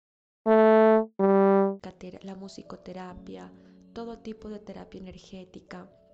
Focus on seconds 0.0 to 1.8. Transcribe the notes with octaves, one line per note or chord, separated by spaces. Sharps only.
A3
G3